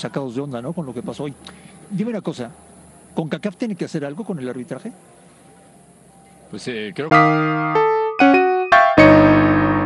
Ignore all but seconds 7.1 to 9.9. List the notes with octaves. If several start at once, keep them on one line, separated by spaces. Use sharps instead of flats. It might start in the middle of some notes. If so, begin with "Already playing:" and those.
D#3 F5 D6 D#6 B6
A4
C#4 F#5 D#7
F#4 D#7
E5 F5 G5 C#6 G6 A6
G1 D#4 C#5 D#5 C#7